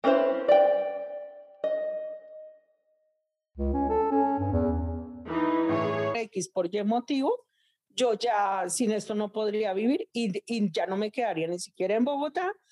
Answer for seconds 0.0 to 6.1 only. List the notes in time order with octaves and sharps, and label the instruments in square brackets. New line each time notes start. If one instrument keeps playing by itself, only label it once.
[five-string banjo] C4 C#4 E4 B4 C5
D5 G5
D#5
[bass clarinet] C#2
C#4
A4
C#4
G2
E2
[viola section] E3 D#4
[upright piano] A2 E3 A3 [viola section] G#4 C#5